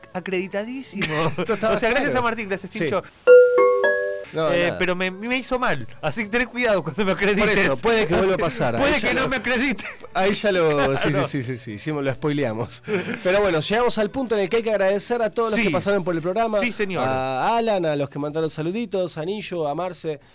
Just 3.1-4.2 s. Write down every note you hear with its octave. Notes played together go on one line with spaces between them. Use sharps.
B4
G4
D5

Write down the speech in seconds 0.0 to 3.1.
acreditadísimo. o sea, gracias claro. a Martín, gracias, Sí, Tincho.